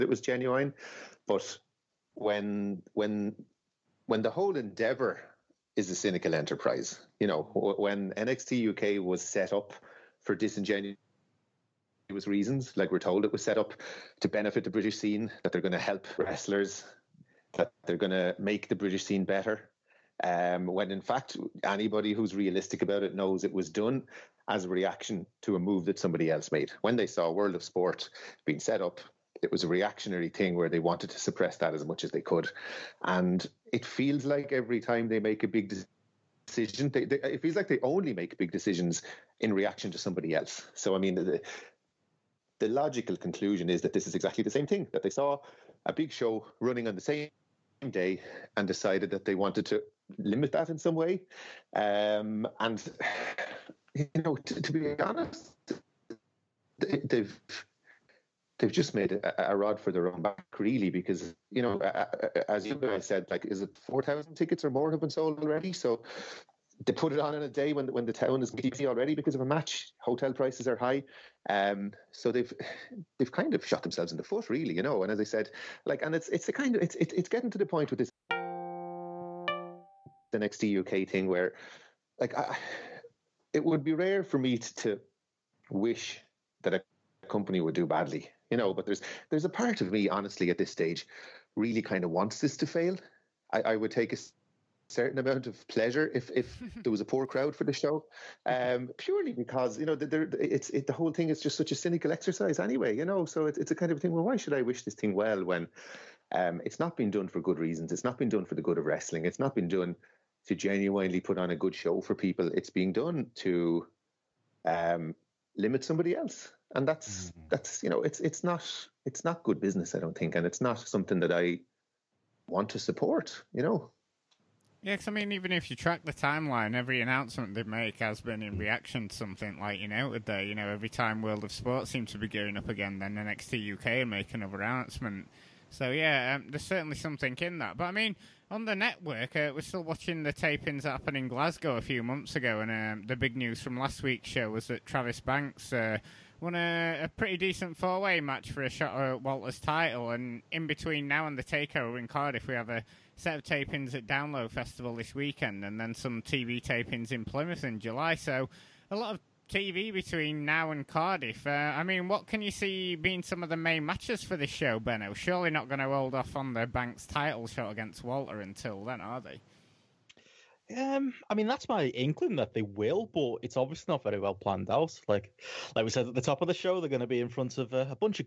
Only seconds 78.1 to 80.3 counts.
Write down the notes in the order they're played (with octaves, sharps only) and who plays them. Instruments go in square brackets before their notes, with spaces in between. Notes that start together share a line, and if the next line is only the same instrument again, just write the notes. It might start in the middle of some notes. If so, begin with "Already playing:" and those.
[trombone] F3 [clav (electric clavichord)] A#4 [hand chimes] G5
[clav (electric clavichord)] D5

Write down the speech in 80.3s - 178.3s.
NXT UK thing where, like, I, it would be rare for me to, to wish that a company would do badly, you know. But there's there's a part of me, honestly, at this stage, really kind of wants this to fail. I, I would take a certain amount of pleasure if if there was a poor crowd for the show, um, purely because you know the, it's it, the whole thing is just such a cynical exercise anyway. You know, so it's it's a kind of thing. Well, why should I wish this thing well when um, it's not been done for good reasons? It's not been done for the good of wrestling. It's not been done to genuinely put on a good show for people. It's being done to um, limit somebody else and that's mm-hmm. that's you know it's it's not it's not good business i don't think and it's not something that i want to support you know yeah, because I mean, even if you track the timeline, every announcement they make has been in reaction to something like you know today. You know, every time World of Sport seems to be gearing up again, then the NXT UK make another announcement. So yeah, um, there's certainly something in that. But I mean, on the network, uh, we're still watching the tapings that happened in Glasgow a few months ago, and um, the big news from last week's show was that Travis Banks uh, won a, a, pretty decent four-way match for a shot at Walter's title. And in between now and the takeover in Cardiff, we have a set of tapings at Download Festival this weekend, and then some TV tapings in Plymouth in July. So a lot of TV between now and Cardiff. Uh, I mean, what can you see being some of the main matches for this show, Benno? Surely not going to hold off on the Banks title shot against Walter until then, are they? Um, I mean, that's my inkling that they will, but it's obviously not very well planned out. Like, like we said at the top of the show, they're going to be in front of a, a bunch of